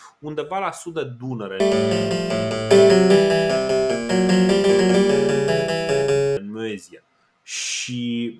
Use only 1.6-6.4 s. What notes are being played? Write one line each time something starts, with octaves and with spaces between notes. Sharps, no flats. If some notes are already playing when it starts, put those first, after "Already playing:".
Already playing: G3 A3
A2
F3
F3
A2
A2
C3 G3 A3
C3 F#3
E3 G3
E3
C3
C3
A#2
A#2 F#3
F3 F#3
F3 G3
G3
A#2
F#3
A#2 G3
C#3
C#3
E3
E3
C#3
C#3